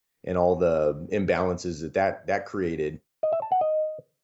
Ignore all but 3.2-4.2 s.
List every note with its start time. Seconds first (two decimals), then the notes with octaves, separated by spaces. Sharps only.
3.23 D#5
3.33 E5
3.42 A5
3.52 F#5
3.61 D#5